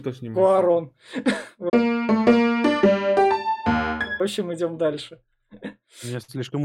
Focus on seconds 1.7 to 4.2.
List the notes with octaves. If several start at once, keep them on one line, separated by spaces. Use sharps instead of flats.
A#3
A3
A#3
D4
G3
G4
A5
D#2
G#6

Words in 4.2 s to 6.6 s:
общем, идем дальше. У меня слишком